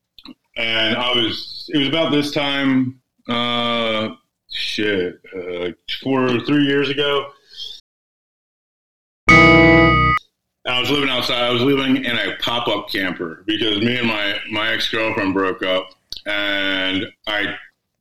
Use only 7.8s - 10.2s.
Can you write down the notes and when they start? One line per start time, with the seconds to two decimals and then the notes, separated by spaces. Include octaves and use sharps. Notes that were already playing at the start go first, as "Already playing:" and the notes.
9.29 B1 D#3 E3 D#6 B6 C#7